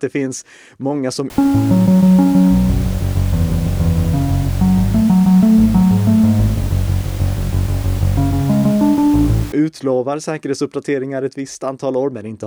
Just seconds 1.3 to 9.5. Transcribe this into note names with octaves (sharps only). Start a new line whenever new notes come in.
C#4
A2
F#3
F#3
F#3
C#4
F#3
B1
F#1
F#1
F#1
F#1
E2
F#1
F#1
E2
F#1
C#3
F#1
F#1
F#3
G#1
A3
F#3
F#3
A3
G#1
F#3
G#2
A3
G#2
G#1
F#1
F#1
F#1
F#1
F#1
F#1
F#1
F#1
F#1
F#1
C#3
C#3
G#3
G#3
D4
D4
A1
A2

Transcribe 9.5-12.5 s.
utlovar säkerhetsuppdateringar ett visst antal år men inte